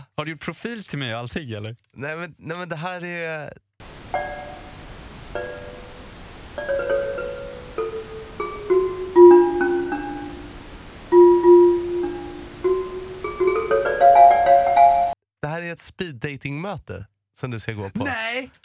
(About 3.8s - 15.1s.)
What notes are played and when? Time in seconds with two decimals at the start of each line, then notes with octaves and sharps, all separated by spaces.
4.14 D5 F#5
5.35 B4 D5
6.58 D5
6.69 C#5
6.79 B4
6.90 A4 C#5
7.18 B4
7.78 A4
8.40 G#4
8.70 F#4
9.16 F4
9.31 D4
9.61 C#4
9.92 D4
11.12 F4
11.43 F4
12.03 D4
12.64 F#4
13.24 G#4
13.40 F#4
13.47 G#4
13.56 A4
13.71 A4 C#5
13.85 B4 D5
14.01 C#5 F5
14.15 F5 G#5
14.31 D5 F#5
14.46 C#5 F5
14.67 F#5
14.76 F5 G#5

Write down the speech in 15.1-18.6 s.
det här är ett speed dating möte som du ska gå på. Nej!